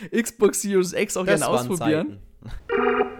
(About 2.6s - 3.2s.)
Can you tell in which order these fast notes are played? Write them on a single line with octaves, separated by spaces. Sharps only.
A#4 G4 G#4 B3